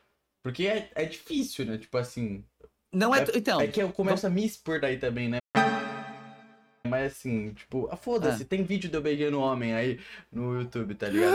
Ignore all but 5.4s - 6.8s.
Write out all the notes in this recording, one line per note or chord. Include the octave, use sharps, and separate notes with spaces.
C#3 A3 G5 D#6 G6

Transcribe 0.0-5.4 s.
Porque é, é difícil, né? Tipo assim. Não é. então, É que eu começo a me expor daí também, né?